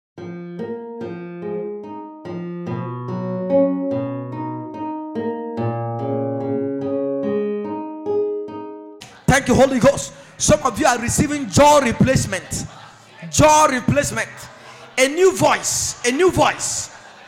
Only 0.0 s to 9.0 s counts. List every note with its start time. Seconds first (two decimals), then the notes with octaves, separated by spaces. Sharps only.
0.18 F3
0.59 A#3
1.01 F3
1.42 G#3
1.83 D#4
2.25 F3
2.67 B2
3.08 F#3
3.50 C#4
3.91 B2
4.32 D#4
4.74 D#4
5.15 A#3
5.57 A#2
5.99 C#3
6.40 C#3
6.81 C#3
7.23 G#3
7.64 D#4
8.06 G#4
8.48 D#4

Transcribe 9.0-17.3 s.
Thank you, Holy Ghost. Some of you are receiving jaw replacement. Jaw replacement. A new voice. A new voice.